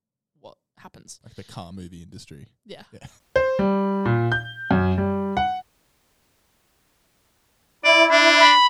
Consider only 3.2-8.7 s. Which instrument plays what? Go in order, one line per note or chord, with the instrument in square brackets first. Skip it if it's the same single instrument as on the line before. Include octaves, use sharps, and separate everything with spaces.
[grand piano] C5
G3
A#2
G6
F#2
G3
F#5
[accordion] E4 [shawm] D5
[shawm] D4
[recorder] B5